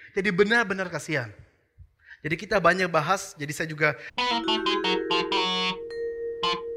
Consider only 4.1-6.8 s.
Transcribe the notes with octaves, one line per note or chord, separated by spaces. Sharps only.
B3
A#3 E4
F#4
A3
G4
G#3
G#4
F#3 A#4
F3
G3
F#3
A#4
F3